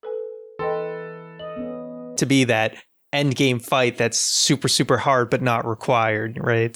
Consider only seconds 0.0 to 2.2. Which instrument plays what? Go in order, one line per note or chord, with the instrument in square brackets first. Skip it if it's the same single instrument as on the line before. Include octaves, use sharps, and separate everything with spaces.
[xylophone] A4 B4 G#5
[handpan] E3 B4 [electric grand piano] A4 [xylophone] D#5 G5 C6
[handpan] D#5 [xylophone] F#7
[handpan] B3 C#4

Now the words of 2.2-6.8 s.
to be that end game fight that's super super hard but not required, right?